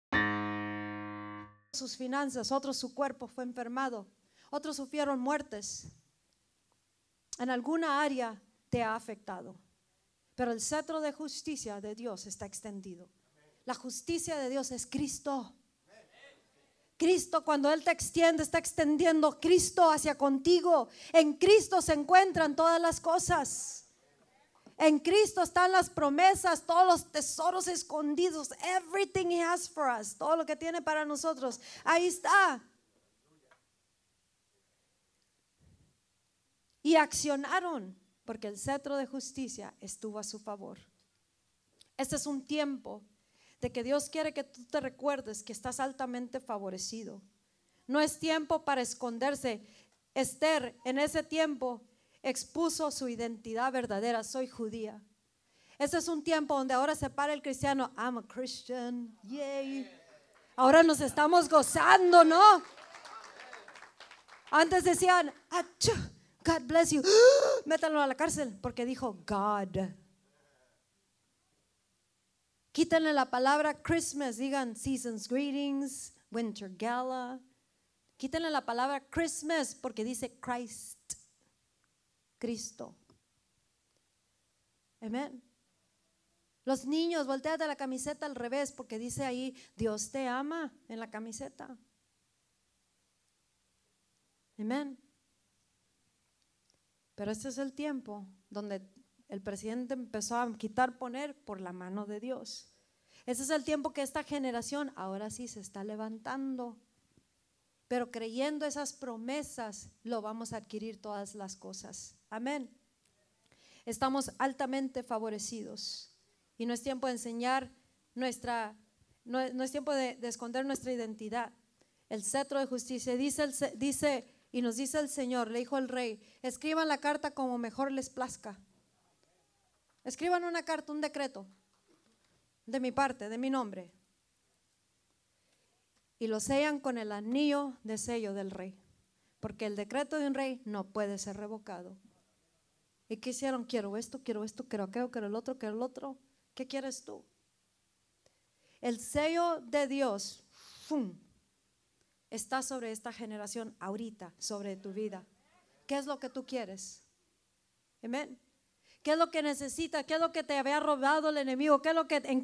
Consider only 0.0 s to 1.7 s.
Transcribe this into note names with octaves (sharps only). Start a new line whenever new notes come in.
G#2 A6 A#6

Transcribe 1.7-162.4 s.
sus finanzas. Otros su cuerpo fue enfermado. Otros sufrieron muertes. En alguna área te ha afectado. Pero el cetro de justicia de Dios está extendido. La justicia de Dios es Cristo. Cristo cuando Él te extiende, está extendiendo Cristo hacia contigo. En Cristo se encuentran todas las cosas. En Cristo están las promesas, todos los tesoros escondidos, everything He has for us, todo lo que tiene para nosotros. Ahí está. Y accionaron, porque el cetro de justicia estuvo a su favor. Este es un tiempo de que Dios quiere que tú te recuerdes que estás altamente favorecido. No es tiempo para esconderse. Esther en ese tiempo expuso su identidad verdadera, soy judía. Ese es un tiempo donde ahora se para el cristiano, I'm a Christian, yay. Ahora nos estamos gozando, ¿no? Antes decían, God bless you, métanlo a la cárcel porque dijo God. Quítenle la palabra Christmas, digan seasons greetings, winter gala. Quítenle la palabra Christmas porque dice Christ. Cristo. Amén. Los niños, volteate la camiseta al revés porque dice ahí, Dios te ama en la camiseta. Amén. Pero este es el tiempo donde el presidente empezó a quitar poner por la mano de Dios. Este es el tiempo que esta generación ahora sí se está levantando. Pero creyendo esas promesas, lo vamos a adquirir todas las cosas. Amén. Estamos altamente favorecidos. Y no es tiempo de enseñar nuestra, no, es tiempo de, esconder nuestra identidad. El cetro de justicia dice, dice y nos dice el Señor, le dijo el rey, escriban la carta como mejor les plazca. Escriban una carta, un decreto de mi parte, de mi nombre. Y lo sellan con el anillo de sello del rey. Porque el decreto de un rey no puede ser revocado. ¿Y qué hicieron? Quiero esto, quiero esto, quiero aquello, quiero el otro, quiero el otro. ¿Qué quieres tú? El sello de Dios está sobre esta generación ahorita, sobre tu vida. ¿Qué es lo que tú quieres? Amén. ¿Qué es lo que necesitas? ¿Qué es lo que te había robado el enemigo? ¿Qué es lo que, ¿En